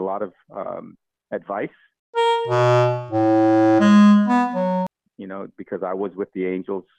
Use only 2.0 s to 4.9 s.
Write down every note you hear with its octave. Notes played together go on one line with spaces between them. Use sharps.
A#4
B2
A2
G#3
B3
F#3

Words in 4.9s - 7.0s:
you know, because I was with the Angels,